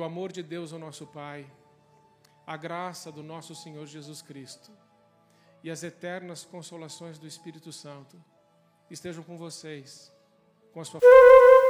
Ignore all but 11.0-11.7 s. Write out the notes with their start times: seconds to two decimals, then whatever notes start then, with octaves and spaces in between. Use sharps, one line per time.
11.03 B4
11.12 C5
11.22 B4
11.30 C5
11.39 B4
11.48 C5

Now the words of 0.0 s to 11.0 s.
amor de Deus, o nosso Pai, a graça do nosso Senhor Jesus Cristo e as eternas consolações do Espírito Santo estejam com vocês, com a sua